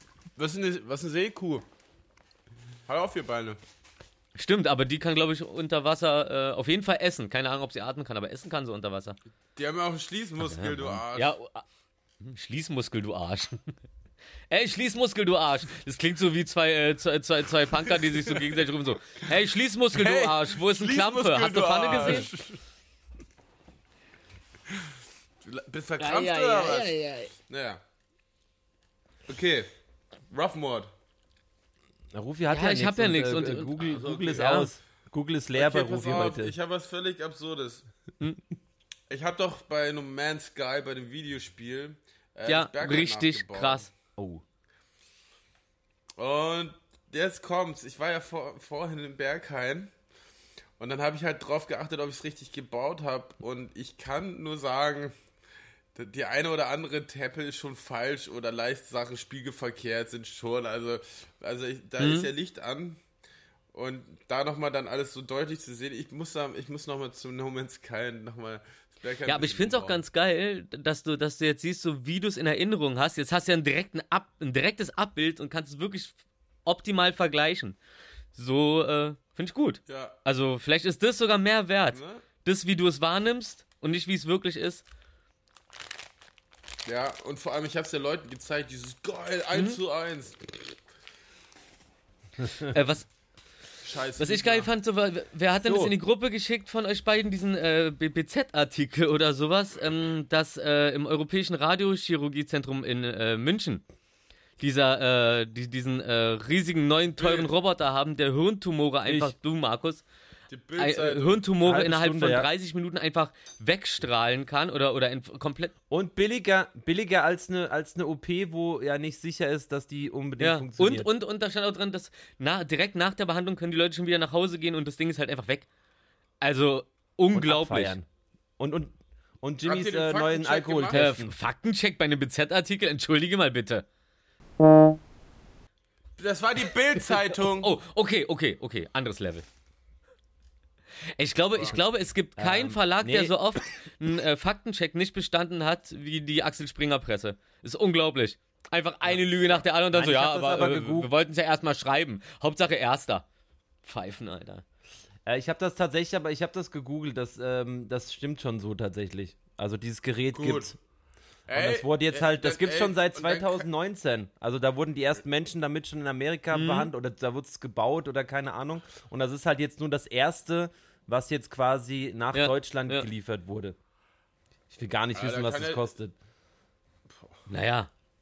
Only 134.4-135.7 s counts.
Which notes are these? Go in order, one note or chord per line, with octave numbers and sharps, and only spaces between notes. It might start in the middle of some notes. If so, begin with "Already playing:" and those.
D#3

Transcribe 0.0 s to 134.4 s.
Was ist eine, was ist eine Seekuh? Hat auch vier Beine. Stimmt, aber die kann, glaube ich, unter Wasser äh, auf jeden Fall essen. Keine Ahnung, ob sie atmen kann, aber essen kann sie unter Wasser. Die haben ja auch einen Schließmuskel, du Arsch. Ja, Schließmuskel, du Arsch. Ey, Schließmuskel, du Arsch. Das klingt so wie zwei, äh, zwei, zwei, zwei Punker, die sich so gegenseitig rufen so. Hey, Schließmuskel, Hey, du Arsch. Wo ist ein Klampfe? Hast du Pfanne Arsch. gesehen? Du bist verkrampft oder was? Naja. Okay. Rough Mod. Na, Rufi hat Ja, ja, ich nichts hab ja nichts äh, und- äh, und- Google, also, Google okay. ist Ja. aus. Google ist leer Okay, bei Rufi auf, heute. ich habe was völlig Absurdes. Ich habe doch bei No Man's Sky, bei dem Videospiel, äh, Ja, richtig nachgebaut. krass. oh. Und jetzt kommt's. Ich war ja vor, vorhin in Berghain und dann habe ich halt drauf geachtet, ob ich es richtig gebaut habe. Und ich kann nur sagen, die eine oder andere Teppel ist schon falsch oder leicht Sache spiegelverkehrt sind schon. Also, also ich, da ist ja Licht an. Und da nochmal dann alles so deutlich zu sehen, ich muss da, ich muss nochmal zu No Man's Sky nochmal Ja, aber ich finde es auch ganz geil, dass du, dass du jetzt siehst, so wie du es in Erinnerung hast. Jetzt hast du ja einen direkten Ab, ein direktes Abbild und kannst es wirklich optimal vergleichen. So, äh, finde ich gut. Ja, Also, vielleicht ist das sogar mehr wert. ne? Das, wie du es wahrnimmst und nicht, wie es wirklich ist. Ja, und vor allem, ich habe es ja Leuten gezeigt, dieses geil, 1 zu 1. Äh, was, Scheiße. was ich geil fand, so, wer hat denn So. das in die Gruppe geschickt von euch beiden, diesen äh, BZ-Artikel oder sowas, ähm, dass äh, im Europäischen Radiochirurgiezentrum in äh, München dieser, äh, die, diesen äh, riesigen neuen teuren. Roboter haben, der Hirntumore einfach, du Markus, äh. Hirntumore innerhalb Stunde, von ja. 30 Minuten einfach wegstrahlen kann oder, oder komplett Und billiger, billiger als eine, als eine OP, wo ja nicht sicher ist, dass die unbedingt Ja, und, funktioniert. und, und da stand auch drin, dass na, direkt nach der Behandlung können die Leute schon wieder nach Hause gehen und das Ding ist halt einfach weg. Also, und unglaublich. Und, und, und Habt Jimmys äh, neuen Faktencheck Alkohol gemacht? Äh. Faktencheck bei einem BZ-Artikel, entschuldige mal bitte.